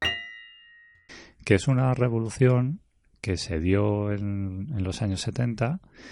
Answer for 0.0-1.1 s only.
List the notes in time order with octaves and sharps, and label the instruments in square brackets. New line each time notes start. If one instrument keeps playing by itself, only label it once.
[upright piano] A#6 B6 F7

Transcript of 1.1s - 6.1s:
que es una revolución que se dio en, los años 70